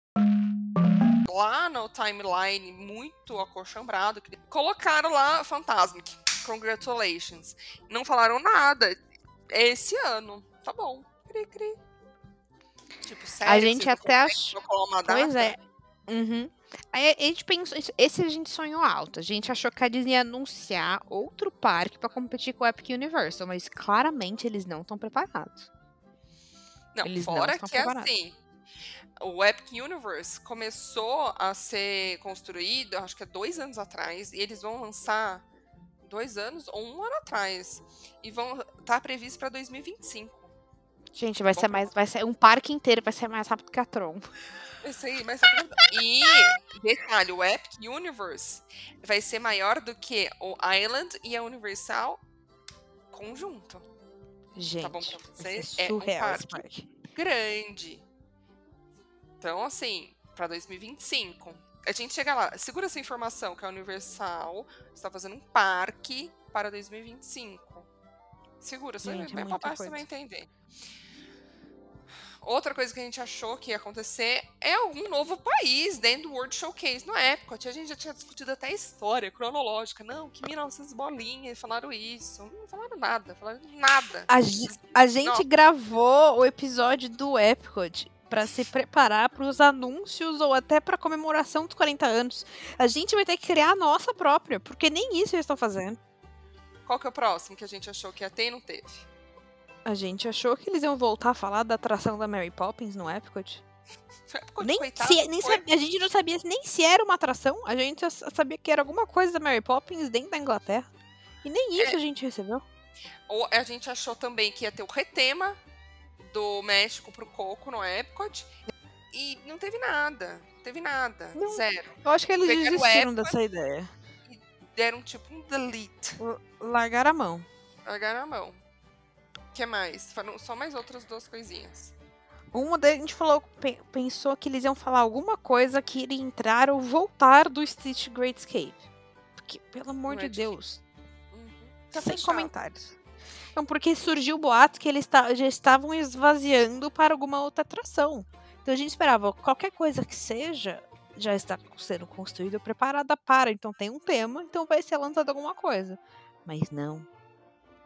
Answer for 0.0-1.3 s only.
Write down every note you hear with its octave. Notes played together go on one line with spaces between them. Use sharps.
G#3
F3
G#3
A#3